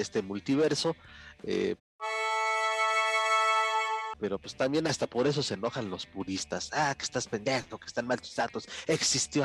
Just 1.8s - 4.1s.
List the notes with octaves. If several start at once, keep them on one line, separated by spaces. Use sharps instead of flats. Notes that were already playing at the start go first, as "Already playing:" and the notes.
A4 E5 C#6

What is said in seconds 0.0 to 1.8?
este multiverso. Eh,